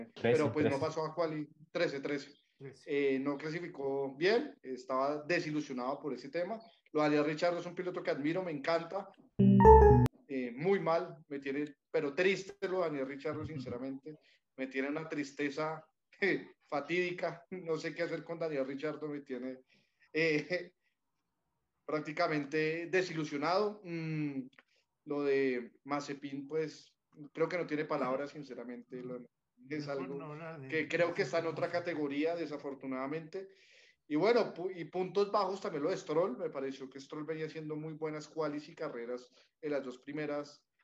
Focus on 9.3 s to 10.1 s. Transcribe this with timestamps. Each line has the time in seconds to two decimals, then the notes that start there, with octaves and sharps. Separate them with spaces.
9.39 B2 G3
9.60 A#5
9.64 C#2 A4 A5
9.81 G#4 G#5
9.90 B2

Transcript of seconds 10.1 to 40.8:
eh, muy mal, me tiene, pero triste lo de Daniel Richardo, sinceramente. Me tiene una tristeza eh, fatídica, no sé qué hacer con Daniel Richardo, me tiene prácticamente desilusionado. Mm, lo de Mazepin, pues creo que no tiene palabras, sinceramente. es algo que creo que está en otra categoría, desafortunadamente. Y bueno, y puntos bajos también lo de Stroll. Me pareció que Stroll venía haciendo muy buenas cuales y carreras en las dos primeras